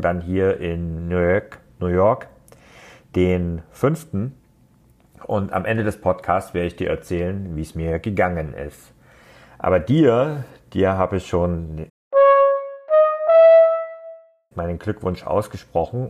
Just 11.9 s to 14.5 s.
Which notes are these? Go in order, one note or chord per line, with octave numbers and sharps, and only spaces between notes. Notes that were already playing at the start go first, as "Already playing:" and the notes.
C#5
D#5
E5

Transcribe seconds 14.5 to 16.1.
meinen Glückwunsch ausgesprochen